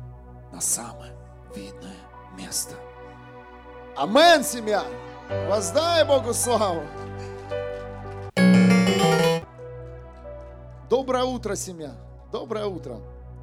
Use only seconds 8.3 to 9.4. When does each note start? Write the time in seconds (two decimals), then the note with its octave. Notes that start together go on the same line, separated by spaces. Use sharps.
8.37 B1 C#5
8.54 A#2
8.70 A#3
8.87 G2 F#4
8.99 E3 G4
9.12 A#4
9.19 E3 B4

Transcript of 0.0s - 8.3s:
на самое видное место. Амен, семья! Воздай Богу славу!